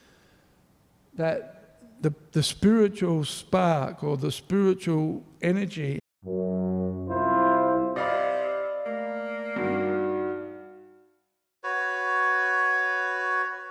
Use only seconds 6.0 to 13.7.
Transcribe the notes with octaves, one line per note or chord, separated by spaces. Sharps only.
F#2
C2 E4 F4 C5
C3 D5 D#5 F5 B5
A3 A#3
G2 D#4 F#4 F#5
F#4 B4 C#5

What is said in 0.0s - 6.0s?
That the, the spiritual spark or the spiritual energy